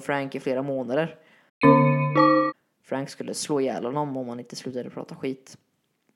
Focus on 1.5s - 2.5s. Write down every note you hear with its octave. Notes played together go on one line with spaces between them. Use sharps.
D3 C#4 C#7 D#7
D#4 C5 D6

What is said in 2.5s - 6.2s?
Frank skulle slå ihjäl honom om han inte slutade prata skit.